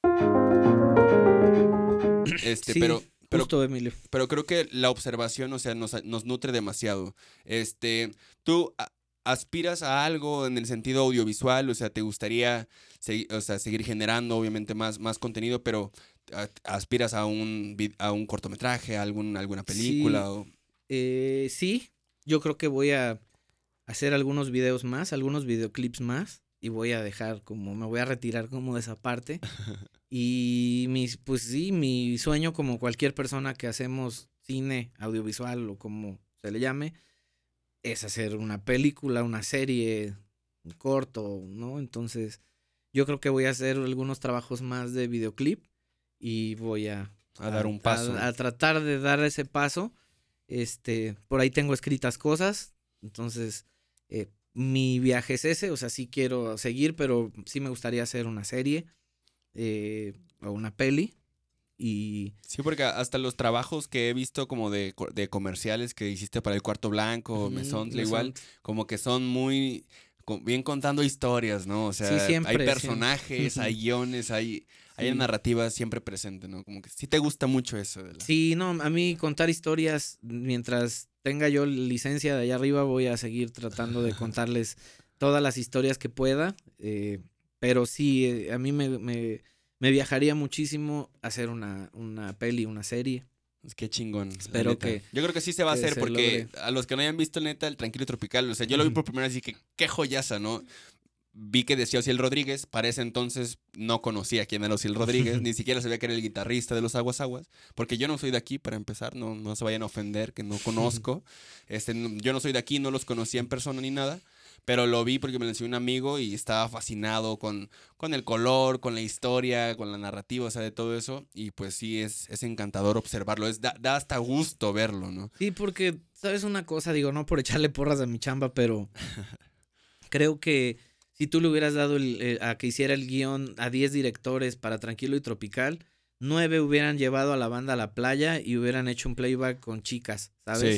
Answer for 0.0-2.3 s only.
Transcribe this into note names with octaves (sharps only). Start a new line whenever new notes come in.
F4
G#2
C4
F4
A#2
C#4
A#4
G#3
G4
G#3
G#3
G#4
G#4
G#3